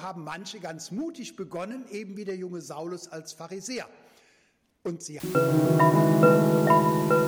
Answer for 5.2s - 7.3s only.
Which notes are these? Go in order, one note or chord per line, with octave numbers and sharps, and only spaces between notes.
F#3
C#3 E3 B4
D#3
E3
D#3 F#3
E5 B5
E3 G#3
F#3 A3 B4
E5 B5
B4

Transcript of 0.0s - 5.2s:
haben manche ganz mutig begonnen, eben wie der junge Saulus als Pharisäer. Und sie